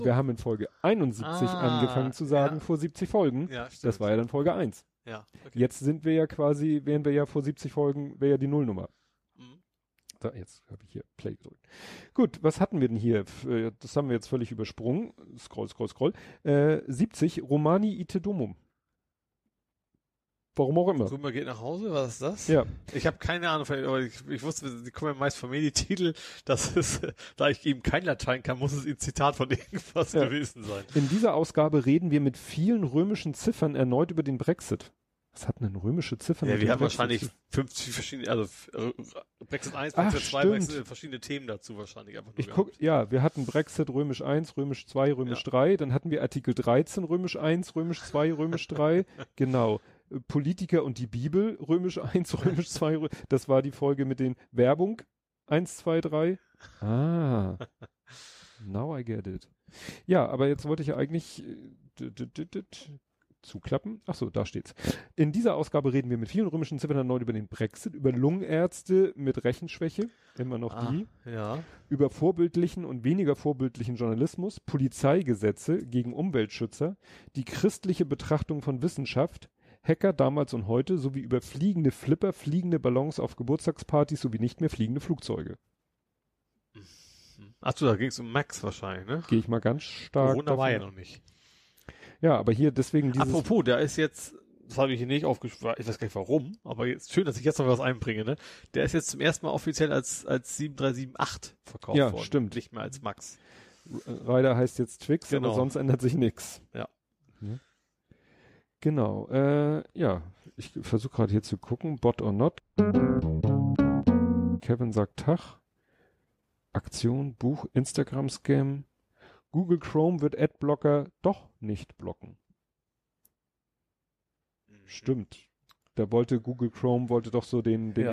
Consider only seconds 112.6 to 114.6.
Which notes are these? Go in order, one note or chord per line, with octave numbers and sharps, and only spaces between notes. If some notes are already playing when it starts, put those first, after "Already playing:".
G2 G#3
D1 B1 C3 B3
D#2
G#2 C#3
D1 C#2 C#4
F2 A#3 B3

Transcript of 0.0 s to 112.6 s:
wir haben in Folge 71 Ah, angefangen zu sagen, ja. vor 70 Folgen. ja, stimmt. Das war ja dann Folge 1. ja. Okay. Jetzt sind wir ja quasi, wären wir ja vor 70 Folgen, wäre ja die Nullnummer. Mhm. Da, jetzt habe ich hier Play gedrückt. Gut, was hatten wir denn hier? Äh, Das haben wir jetzt völlig übersprungen. Scroll, scroll, scroll. Äh, 70, Romani ite Domum. Warum auch immer. Römer geht nach Hause, was ist das? Ja, Ich habe keine Ahnung, von- aber ich, ich wusste, die kommen ja meist von mir die Titel. Das ist, äh, da ich eben kein Latein kann, muss es ein Zitat von irgendwas Ja. gewesen sein. in dieser Ausgabe reden wir mit vielen römischen Ziffern erneut über den Brexit. Was hatten denn römische Ziffern? Ja, wir haben Brexit wahrscheinlich zu- 50 verschiedene, also äh, Brexit 1, Ach, Brexit 2, stimmt. Brexit, verschiedene Themen dazu wahrscheinlich einfach nur Ich guck, ja, wir hatten Brexit römisch 1, römisch 2, römisch Ja. 3, dann hatten wir Artikel 13 römisch 1, römisch 2, römisch 3, genau. Politiker und die Bibel römisch 1, römisch 2, rö- das war die Folge mit den Werbung 1, 2, 3. Ah. Now I get it. Ja, aber jetzt wollte ich ja eigentlich äh, zuklappen. Ach so, da steht's. In dieser Ausgabe reden wir mit vielen römischen Ziffern erneut über den Brexit, über Lungenärzte mit Rechenschwäche, immer noch Ah, die ja. über vorbildlichen und weniger vorbildlichen Journalismus, Polizeigesetze gegen Umweltschützer, die christliche Betrachtung von Wissenschaft, Hacker damals und heute sowie über fliegende Flipper, fliegende Ballons auf Geburtstagspartys sowie nicht mehr fliegende Flugzeuge. Ach so, da ging es um Max wahrscheinlich, ne? Gehe ich mal ganz stark. Corona war ja noch nicht. ja, aber hier deswegen dieses. Apropos, der ist jetzt, das habe ich hier nicht aufgeschrieben, ich weiß gar nicht warum, aber jetzt schön, dass ich jetzt noch was einbringe, ne? Der ist jetzt zum ersten Mal offiziell als, als 7378 verkauft Ja, worden. stimmt. Nicht mehr als Max. Rider heißt jetzt Twix, Genau. aber sonst ändert sich nichts. Ja. Genau. Äh, ja, ich versuche gerade hier zu gucken. Bot or not.